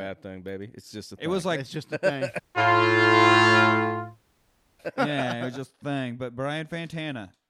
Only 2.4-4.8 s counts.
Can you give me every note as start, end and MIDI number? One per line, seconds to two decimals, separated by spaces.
2.57 4.10 45
2.57 4.10 65